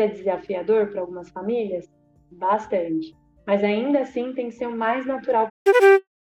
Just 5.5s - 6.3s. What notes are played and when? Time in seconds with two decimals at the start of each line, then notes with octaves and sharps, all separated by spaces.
5.66 G4
5.73 B4
5.81 G4